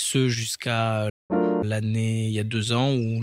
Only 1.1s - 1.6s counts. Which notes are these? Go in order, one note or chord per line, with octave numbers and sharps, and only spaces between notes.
F#3 A3 D4 F4 A#4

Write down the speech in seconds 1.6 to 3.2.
l'année il y a deux ans où